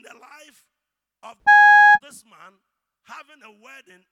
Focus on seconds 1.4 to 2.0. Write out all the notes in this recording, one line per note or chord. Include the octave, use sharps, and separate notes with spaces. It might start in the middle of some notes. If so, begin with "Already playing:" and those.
G#5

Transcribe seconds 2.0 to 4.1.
this man having a wedding